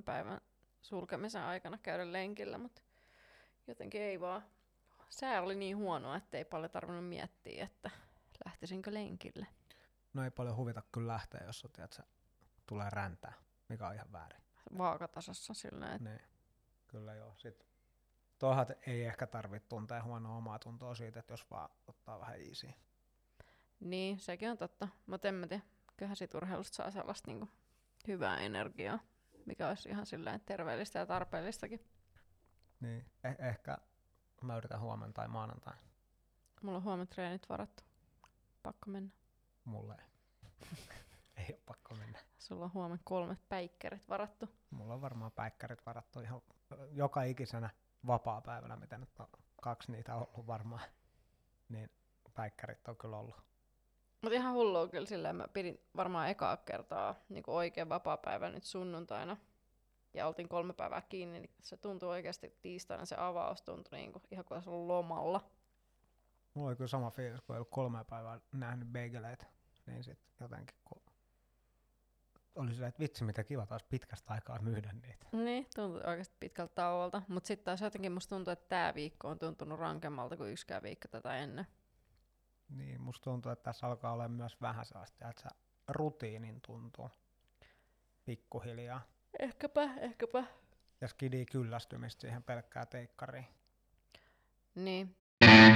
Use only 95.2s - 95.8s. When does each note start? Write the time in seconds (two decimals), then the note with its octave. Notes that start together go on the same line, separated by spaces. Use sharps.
95.42 A#2
95.47 A2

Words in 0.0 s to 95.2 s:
päivän sulkemisen aikana käydä lenkillä, mutta jotenkin ei vaan. Sää oli niin huono, että ei paljon tarvinnut miettiä, että lähtisinkö lenkille. No ei paljon huvita kyllä lähteä, jos on, tiedät, tulee räntää, mikä on ihan väärin. Vaakatasossa silleen, että Niin. Kyllä joo. Sitten tuohon ei ehkä tarvitse tuntea huonoa omaa tuntoa siitä, että jos vaan ottaa vähän easy. Niin, sekin on totta. Mutta en mä tiedä, kyllähän siitä urheilusta saa sellaista niinku hyvää energiaa, mikä olisi ihan silleen terveellistä ja tarpeellistakin. Niin. Eh- ehkä mä yritän huomenna tai maanantai. Mulla on huomenna treenit varattu. Pakko mennä. Mulle ei. ei ole pakko mennä. Sulla on huomenna kolmet päikkärit varattu. Mulla on varmaan päikkärit varattu ihan joka ikisenä vapaa-päivänä, mitä nyt on kaksi niitä ollut varmaan. Niin päikkärit on kyllä ollut. Mutta ihan hullua kyllä silleen, mä pidin varmaan ekaa kertaa niin oikein vapaa-päivä nyt sunnuntaina. Ja oltiin kolme päivää kiinni, niin se tuntui oikeasti tiistaina se avaus tuntui niin kuin, ihan kuin olisi ollut lomalla. Mulla oli kyllä sama fiilis, kun ei ollut kolme päivää nähnyt beigeleitä, niin sitten jotenkin kun oli silleen, että vitsi mitä kiva taas pitkästä aikaa myydä niitä. Niin, tuntui oikeasti pitkältä tauolta. Mutta sitten taas jotenkin musta tuntuu, että tämä viikko on tuntunut rankemmalta kuin yksikään viikko tätä ennen. Niin, musta tuntuu, että tässä alkaa olla myös vähän sellaista, että se rutiinin tuntuu pikkuhiljaa. Ehkäpä, ehkäpä. Ja skidi kyllästymistä siihen pelkkää teikkariin. Niin,